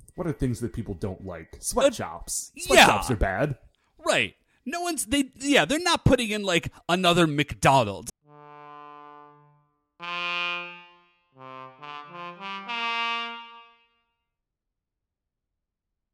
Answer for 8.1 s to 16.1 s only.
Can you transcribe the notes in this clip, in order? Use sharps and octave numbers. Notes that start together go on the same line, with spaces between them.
D3
F3
C3
D3
F3
G3
A#3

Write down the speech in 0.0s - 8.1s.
What are things that people don't like? Sweatshops. Uh, yeah. Sweatshops are bad. Right. No one's they yeah, they're not putting in like another McDonald's.